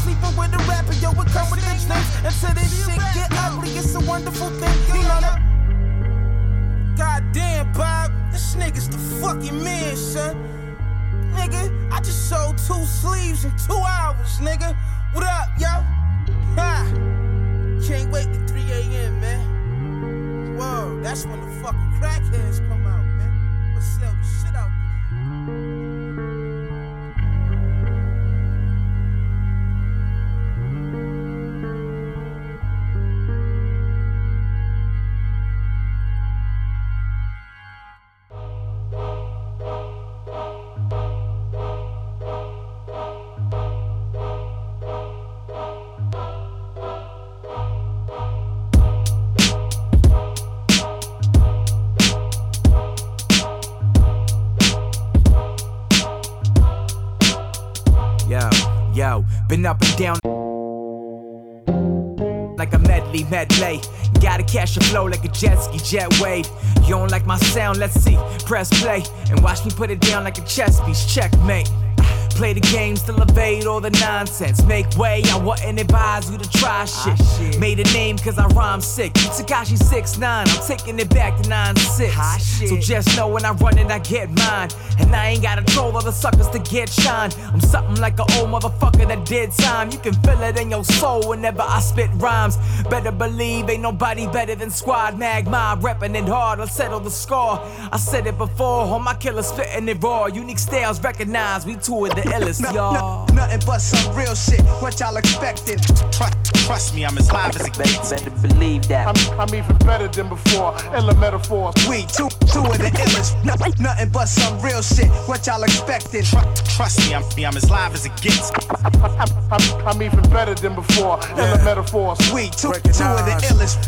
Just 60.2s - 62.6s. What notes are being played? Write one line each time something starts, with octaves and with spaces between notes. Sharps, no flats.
A#2
F2 F3 G3
G#1 G#3